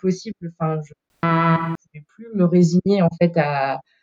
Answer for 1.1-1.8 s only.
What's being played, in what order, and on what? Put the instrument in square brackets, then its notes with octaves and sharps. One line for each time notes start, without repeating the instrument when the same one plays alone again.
[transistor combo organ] E3